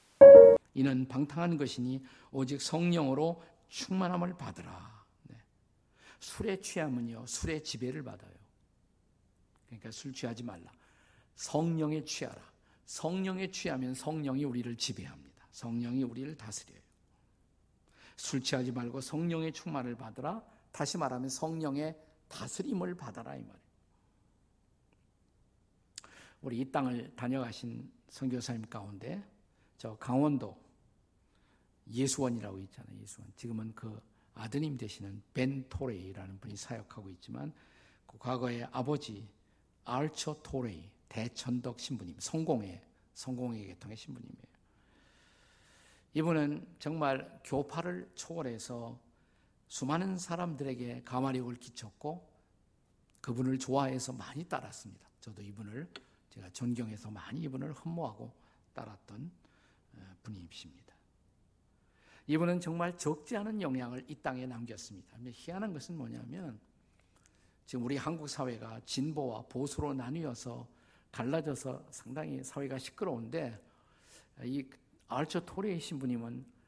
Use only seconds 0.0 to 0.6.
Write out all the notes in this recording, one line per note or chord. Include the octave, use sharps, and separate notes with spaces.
C#5
A#4